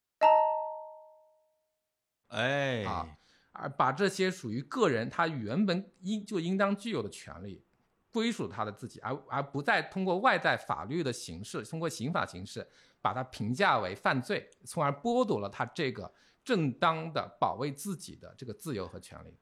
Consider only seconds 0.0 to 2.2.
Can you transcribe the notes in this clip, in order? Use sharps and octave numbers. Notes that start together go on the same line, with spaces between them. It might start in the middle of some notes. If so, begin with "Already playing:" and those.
D#5 A5 A#5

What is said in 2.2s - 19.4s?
哎，啊而把这些属于个人他原本应就应当具有的权利归属他的自己，而而不再通过外在法律的形式，通过刑法形式把它评价为犯罪，从而剥夺了他这个正当的保卫自己的这个自由和权利。